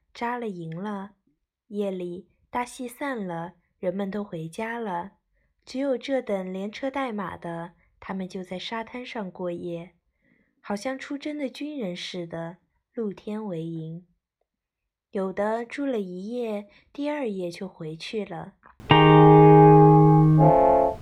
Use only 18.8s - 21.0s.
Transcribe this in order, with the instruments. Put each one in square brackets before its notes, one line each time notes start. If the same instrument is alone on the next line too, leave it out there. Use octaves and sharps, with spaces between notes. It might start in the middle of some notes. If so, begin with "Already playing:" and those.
[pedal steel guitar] D#3 G4 A#5 [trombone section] G#4
[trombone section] F3 A3 C#4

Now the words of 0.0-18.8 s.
扎了营了，夜里。大戏散了，人们都回家了，只有这等连车带马的，他们就在沙滩上过夜，好像出征的军人似的，露天为营。有的住了一夜，第二夜就回去了；